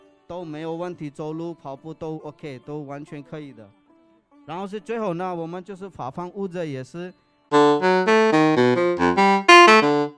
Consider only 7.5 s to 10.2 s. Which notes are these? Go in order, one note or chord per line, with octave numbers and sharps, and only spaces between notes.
D3
F#3
A3
D#3
B2
F3
F2
G3
F4
A3
D3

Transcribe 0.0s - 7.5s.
都没有问题，走路跑步都 OK，都完全可以的。然后是最后呢，我们就是发放物资，也是